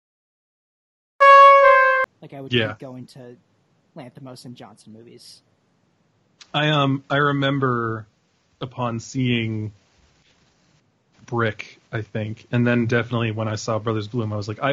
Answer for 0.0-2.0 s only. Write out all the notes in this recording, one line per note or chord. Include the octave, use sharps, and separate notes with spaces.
C#5
C5